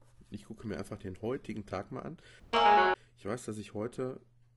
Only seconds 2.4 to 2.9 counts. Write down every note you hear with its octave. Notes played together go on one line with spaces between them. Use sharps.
A#3 C#5 E5 G#5
G#3
F#3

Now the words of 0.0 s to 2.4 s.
ich gucke mir einfach den heutigen Tag mal an.